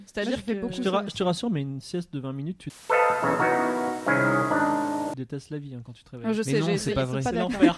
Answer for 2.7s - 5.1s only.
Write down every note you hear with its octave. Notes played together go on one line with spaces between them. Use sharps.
A4 B4 C5 D#5 F5 A5
B1 E2 A#2 C#3
B3 D#4 E4 F#4 A#4
C2 D#3 C#4 E4 G#4
G#1 D4 D#4